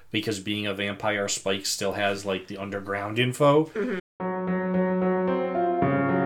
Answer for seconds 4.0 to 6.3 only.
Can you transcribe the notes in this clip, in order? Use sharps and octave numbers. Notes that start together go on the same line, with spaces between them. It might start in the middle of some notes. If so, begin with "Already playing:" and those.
F#3
F#3
F#3
F#3
C4
F4
C#3
F#3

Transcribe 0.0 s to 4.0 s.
because being a vampire, Spike still has like the underground info.